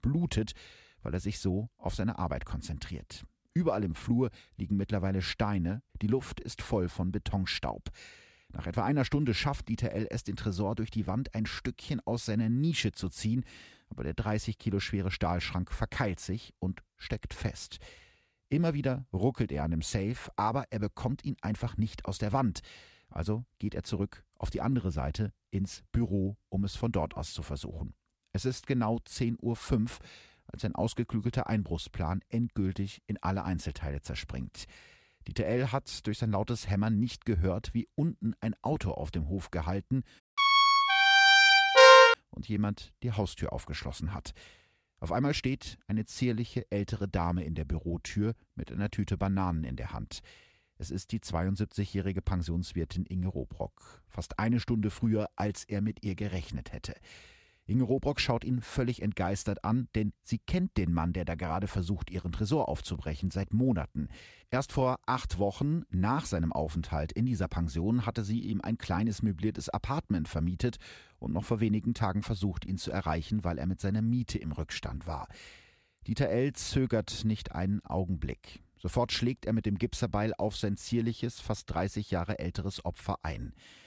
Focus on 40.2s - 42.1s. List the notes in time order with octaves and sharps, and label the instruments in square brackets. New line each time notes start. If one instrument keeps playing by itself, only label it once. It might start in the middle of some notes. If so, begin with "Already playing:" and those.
[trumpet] C#6
G5
[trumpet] A#4 [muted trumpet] C5